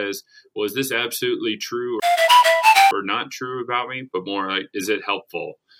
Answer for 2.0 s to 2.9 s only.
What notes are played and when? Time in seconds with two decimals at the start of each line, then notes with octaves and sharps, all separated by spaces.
2.02 F5
2.17 E5
2.29 B5
2.44 E5
2.63 A5
2.75 G5